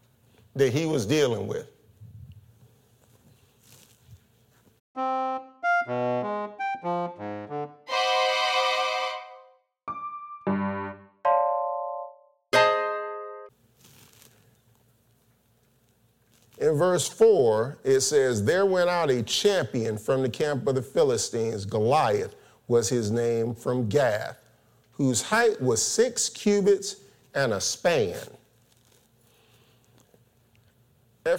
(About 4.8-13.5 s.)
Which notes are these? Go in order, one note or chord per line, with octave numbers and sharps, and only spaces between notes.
C4
F5
B2
G#3
G5
F3
G#2
D3
C5 D#5 F#5 B5 C6 D6
D6
G2
C#5 D5 F5 A5 C6
G#4 C5 D#5 A5